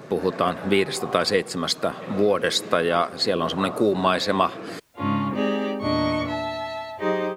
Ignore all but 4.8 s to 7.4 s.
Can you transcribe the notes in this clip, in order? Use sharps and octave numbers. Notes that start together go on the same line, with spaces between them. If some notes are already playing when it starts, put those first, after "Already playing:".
G#2 C#3 C#4 D4 F4
G#3 C4 D#4 G4 G#4 D5
E2 A#2 D4 D#5 C#6
E5 A5
F#3 D#4 G4 G#4 C5 D#5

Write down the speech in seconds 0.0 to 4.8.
että puhutaan viidestä tai seitsemästä vuodesta ja siellä on semmoinen kuumaisema